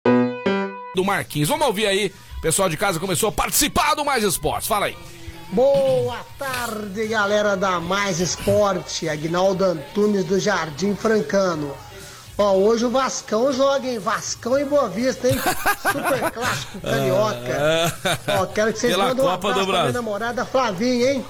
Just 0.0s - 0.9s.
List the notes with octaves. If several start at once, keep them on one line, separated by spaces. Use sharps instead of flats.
B2 B4
G3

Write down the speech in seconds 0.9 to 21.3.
do Marquinhos. Vamos ouvir aí. O pessoal de casa começou a participar do Mais Esportes. Fala aí. Boa tarde, galera da Mais Esporte. Agnaldo Antunes do Jardim Francano. Ó, hoje o Vascão joga, hein? Vascão e Boa Vista, hein? Super clássico carioca. Ó, quero que vocês Pela mandem um Copa do abraço pra minha namorada Flavinha, hein?